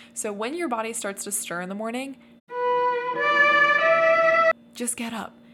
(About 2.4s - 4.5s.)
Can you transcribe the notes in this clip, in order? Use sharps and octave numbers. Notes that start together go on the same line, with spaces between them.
B4
D5
E5